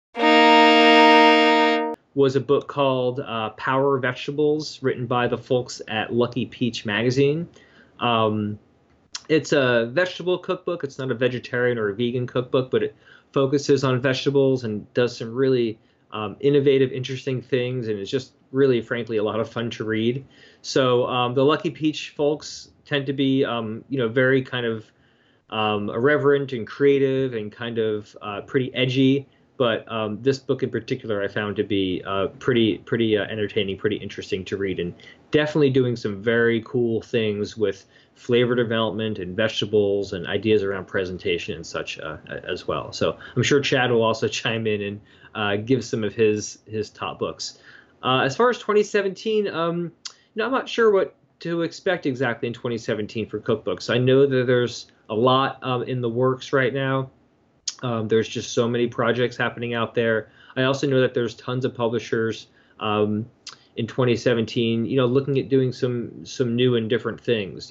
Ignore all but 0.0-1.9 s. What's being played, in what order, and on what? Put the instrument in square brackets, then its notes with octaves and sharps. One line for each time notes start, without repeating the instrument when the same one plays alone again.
[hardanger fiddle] A#3 D#4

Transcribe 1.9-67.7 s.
was a book called uh, Power Vegetables, written by the folks at Lucky Peach Magazine. Um, it's a vegetable cookbook. It's not a vegetarian or a vegan cookbook, but it focuses on vegetables and does some really um, innovative, interesting things, and it's just really, frankly, a lot of fun to read. So um, the Lucky Peach folks tend to be, um, you know, very kind of um, irreverent and creative and kind of uh, pretty edgy. But um, this book in particular, I found to be uh, pretty, pretty uh, entertaining, pretty interesting to read, and definitely doing some very cool things with flavor development and vegetables and ideas around presentation and such uh, as well. So I'm sure Chad will also chime in and uh, give some of his his top books. Uh, as far as 2017, um, you know, I'm not sure what to expect exactly in 2017 for cookbooks. I know that there's a lot um, in the works right now. Um, there's just so many projects happening out there. I also know that there's tons of publishers um, in 2017, you know, looking at doing some some new and different things.